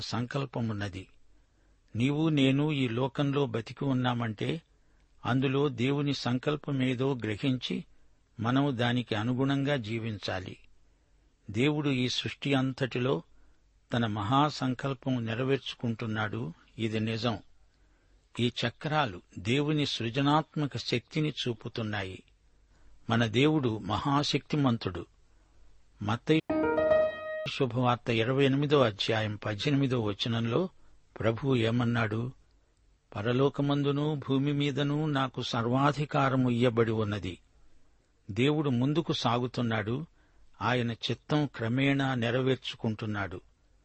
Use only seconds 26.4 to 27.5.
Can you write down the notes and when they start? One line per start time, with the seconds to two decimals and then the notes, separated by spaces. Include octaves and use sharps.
26.50 D#4
26.63 A#4
26.77 D#5
26.91 D#5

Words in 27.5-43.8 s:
శుభవార్త ఇరవై ఎనిమిదో అధ్యాయం పద్దెనిమిదో వచనంలో ప్రభు ఏమన్నాడు? పరలోకమందును భూమి మీదను నాకు సర్వాధికారము ఇయ్యబడి ఉన్నది. దేవుడు ముందుకు సాగుతున్నాడు. ఆయన చిత్తం క్రమేణా నెరవేర్చుకుంటున్నాడు.